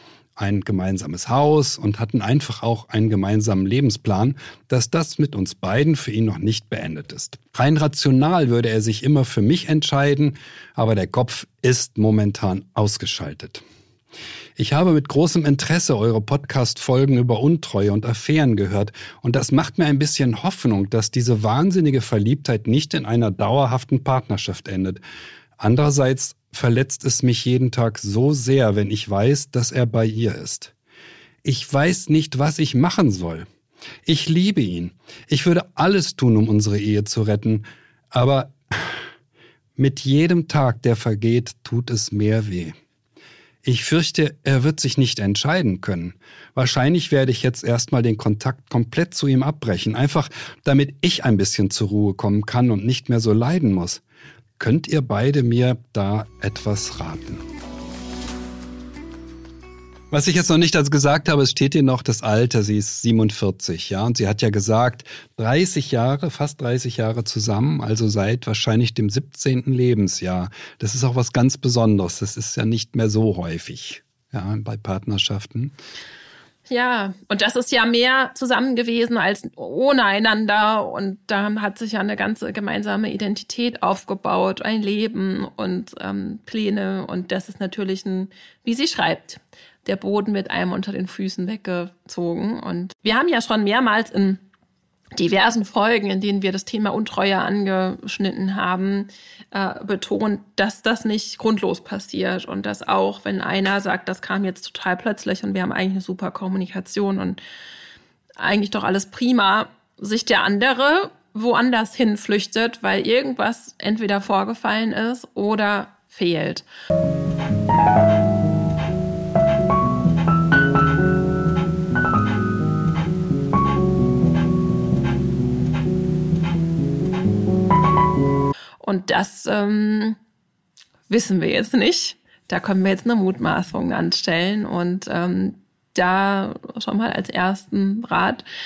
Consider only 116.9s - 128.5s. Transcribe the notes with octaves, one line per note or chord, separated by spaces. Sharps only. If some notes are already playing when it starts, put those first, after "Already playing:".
Already playing: F#2 E3 C#5 D#5
C#3
E3
G#2
A#5
E3 G#5
F#5
G#2 E5
F#3
D#3
D#2
F#3
D#3
C#2 E5
F#3
C#6
B2
E2
E3 E6
C#3 F#6
D#2 E6
F#3
D#3
E2
F#3
B2 F#6
E6
G#2 D#6
F#3
D#3
E2
F#3
C#3
C#2 C#6
F#3
B2
E2
F#3
B2
C#2
F#3
B2
D#2
F#3
D#3
E2
E3
C#3
F#3
G#2
F#3
D#2 B5
C#6
F#3 B5
C#3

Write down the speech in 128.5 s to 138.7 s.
Und das ähm, wissen wir jetzt nicht. Da können wir jetzt eine Mutmaßung anstellen und ähm, da schon mal als ersten Rat